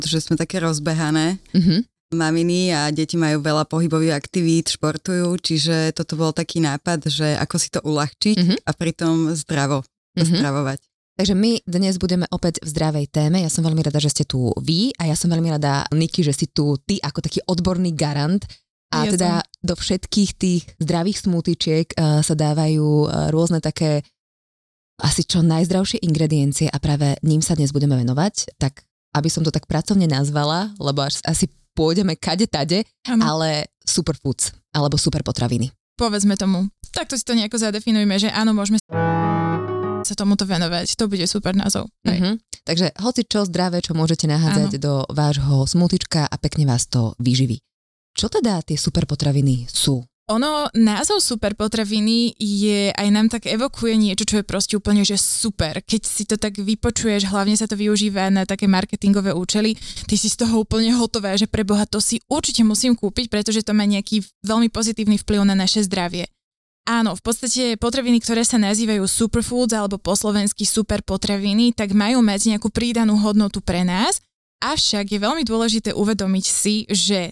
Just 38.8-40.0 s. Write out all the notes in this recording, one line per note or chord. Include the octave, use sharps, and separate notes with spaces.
G#2 E3
D4
G#3
G#3
F#4
F#4
G#3